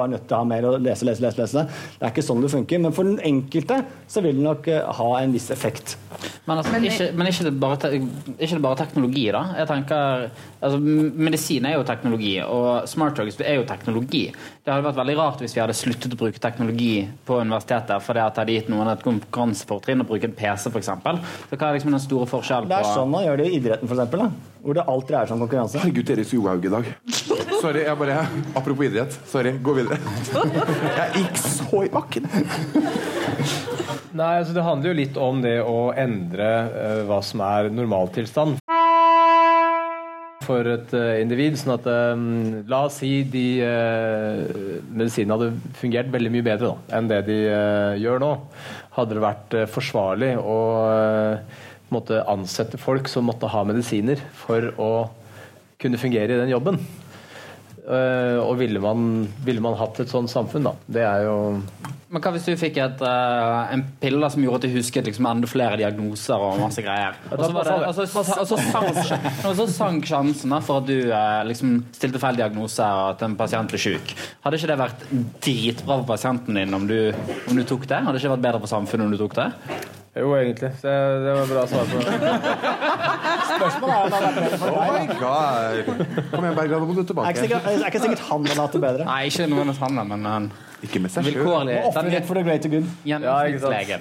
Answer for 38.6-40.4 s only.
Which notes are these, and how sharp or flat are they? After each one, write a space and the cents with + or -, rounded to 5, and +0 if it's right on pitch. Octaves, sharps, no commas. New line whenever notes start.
E4 +10